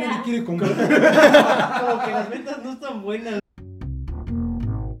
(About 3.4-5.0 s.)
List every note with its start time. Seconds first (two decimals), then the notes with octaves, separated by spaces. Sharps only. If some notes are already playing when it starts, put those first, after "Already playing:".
3.58 F#2
3.81 C2
4.08 D1 F4
4.27 E1 A#3
4.60 G#1 B2